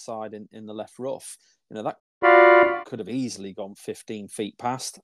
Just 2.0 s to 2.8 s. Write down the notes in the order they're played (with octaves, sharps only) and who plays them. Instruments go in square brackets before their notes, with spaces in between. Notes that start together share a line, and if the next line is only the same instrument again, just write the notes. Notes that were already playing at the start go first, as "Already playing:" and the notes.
[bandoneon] F4 F#4 D5 F5 B5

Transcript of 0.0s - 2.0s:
side in, in the left rough. You know, that